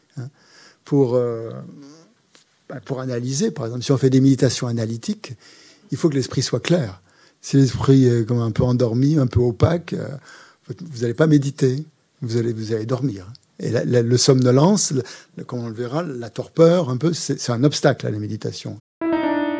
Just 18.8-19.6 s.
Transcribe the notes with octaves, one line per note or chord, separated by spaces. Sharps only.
E4
D#4
D4